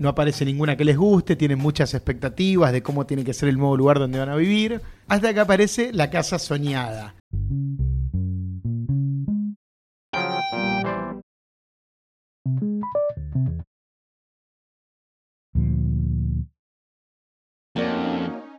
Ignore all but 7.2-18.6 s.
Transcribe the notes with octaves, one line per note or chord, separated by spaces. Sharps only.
G1
C#3
C2
F#2
A#2
C#3
G#3
C#3 F3 F#3 G5
A#1 A#2 G3 B3
E3 C5 D5
C3
G#3
B5
D5
D2
C3
E2
D2 A#2 F3
F2 A#3 C#4 D#4 F#4 D5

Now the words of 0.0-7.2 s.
No aparece ninguna que les guste, tienen muchas expectativas de cómo tiene que ser el nuevo lugar donde van a vivir. Hasta que aparece la casa soñada.